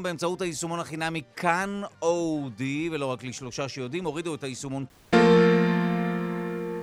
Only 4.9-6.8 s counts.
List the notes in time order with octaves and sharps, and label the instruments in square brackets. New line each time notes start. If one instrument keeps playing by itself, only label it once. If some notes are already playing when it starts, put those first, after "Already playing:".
[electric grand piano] F3 A3 A#3 F4 A4 A#4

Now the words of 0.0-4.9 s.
באמצעות היישומון החינמי כאן אודי, ולא רק לשלושה שיודעים, הורידו את היישומון